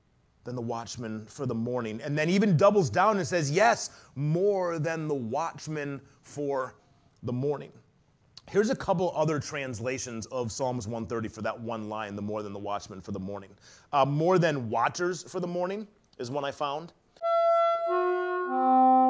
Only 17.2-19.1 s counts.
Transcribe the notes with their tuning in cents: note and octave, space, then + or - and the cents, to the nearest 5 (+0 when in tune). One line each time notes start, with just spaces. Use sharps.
E5 +40
F#4 -45
C4 -20